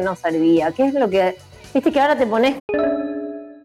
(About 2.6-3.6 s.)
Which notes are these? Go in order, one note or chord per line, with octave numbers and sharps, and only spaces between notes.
C#4 D4 G#4 E5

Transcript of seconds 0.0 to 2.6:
no servía, qué es lo que viste que ahora te pones